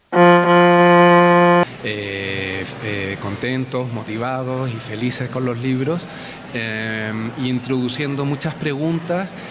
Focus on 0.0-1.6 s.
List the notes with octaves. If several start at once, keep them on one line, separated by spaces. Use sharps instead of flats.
F3
F3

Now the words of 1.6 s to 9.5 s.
eh, eh, contentos, motivados y felices con los libros, eh, y introduciendo muchas preguntas